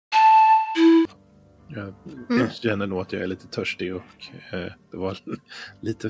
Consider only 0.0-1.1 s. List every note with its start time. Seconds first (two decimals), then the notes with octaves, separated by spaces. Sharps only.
0.13 A5
0.76 E4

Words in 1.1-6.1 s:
fall. Jag Mm. känner nog att jag är lite törstig och eh, det var lite